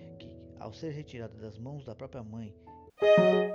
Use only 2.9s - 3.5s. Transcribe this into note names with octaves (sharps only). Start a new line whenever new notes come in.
G#4 D#5
F#3
G#4